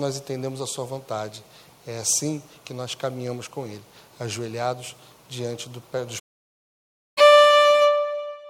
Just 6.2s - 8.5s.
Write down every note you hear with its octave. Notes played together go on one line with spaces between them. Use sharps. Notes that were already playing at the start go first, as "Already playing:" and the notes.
D5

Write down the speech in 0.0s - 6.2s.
nós entendemos a sua vontade. É assim que nós caminhamos com Ele, ajoelhados diante do dos